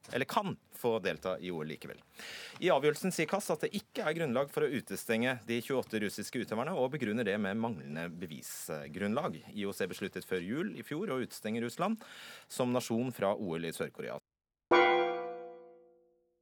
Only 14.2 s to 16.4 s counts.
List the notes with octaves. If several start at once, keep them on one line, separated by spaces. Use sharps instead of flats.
F4 B4 F5 G5 C#6 D6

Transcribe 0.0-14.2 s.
eller kan, få delta i OL likevel. I avgjørelsen sier Kass at det ikke er grunnlag for å utestenge de 28 russiske utøverne, og begrunner det med manglende bevisgrunnlag. IOC besluttet før jul i fjor å utestenge Russland som nasjon fra OL i Sør-Korea.